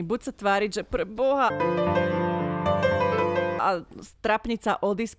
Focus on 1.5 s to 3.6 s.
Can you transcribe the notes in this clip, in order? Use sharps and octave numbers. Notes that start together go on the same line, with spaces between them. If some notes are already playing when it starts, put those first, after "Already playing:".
Already playing: G2 D3 C5
F3 B4
D5
G2
C5
F3
D3
G2 D5
C5
G2
B4
A4
F3 B4
C5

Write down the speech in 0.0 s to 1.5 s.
Buď sa tváriť, že pre Boha